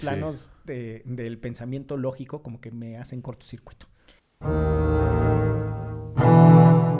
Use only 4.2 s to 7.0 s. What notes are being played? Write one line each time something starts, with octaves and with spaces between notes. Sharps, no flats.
A1 D#2 D#3
B2 D3 E3